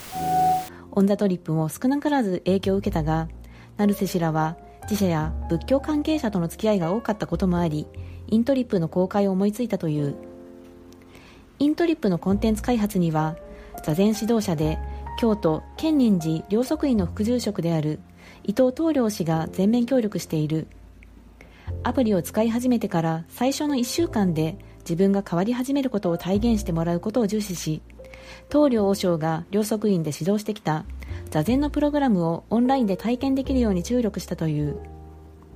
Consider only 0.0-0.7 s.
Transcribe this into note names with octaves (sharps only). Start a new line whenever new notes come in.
E2 C#3 G3 F#5